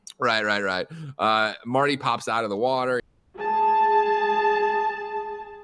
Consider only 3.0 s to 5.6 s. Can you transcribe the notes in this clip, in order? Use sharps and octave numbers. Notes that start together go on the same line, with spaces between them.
G#4 A5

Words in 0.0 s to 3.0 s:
Right, right, right. Uh, Marty pops out of the water.